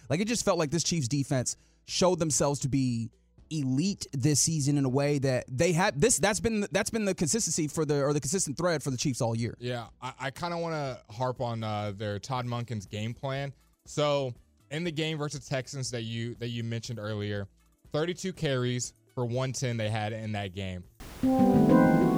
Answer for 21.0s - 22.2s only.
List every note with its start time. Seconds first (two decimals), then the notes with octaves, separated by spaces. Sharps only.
21.23 C4
21.39 G3 B3
21.54 D#3 A3
21.69 F3 A#3 C4 D#4 B4 C5
21.86 E3
22.01 F#4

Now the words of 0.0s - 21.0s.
Like it just felt like this Chiefs defense showed themselves to be elite this season in a way that they had this that's been that's been the consistency for the or the consistent thread for the Chiefs all year. Yeah, I, I kind of want to harp on uh, their Todd Monken's game plan. So in the game versus Texans that you that you mentioned earlier, 32 carries for 110 they had in that game.